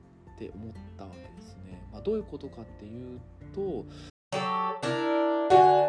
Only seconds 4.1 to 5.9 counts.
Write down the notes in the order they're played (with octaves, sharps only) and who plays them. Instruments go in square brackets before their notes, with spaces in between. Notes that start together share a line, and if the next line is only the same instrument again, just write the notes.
[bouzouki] F#3 G4 A4
D4 E4 A#4
[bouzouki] D3 G#5 [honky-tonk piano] F#4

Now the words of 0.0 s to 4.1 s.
って思ったわけですね。まあ、どういうことかっていうと、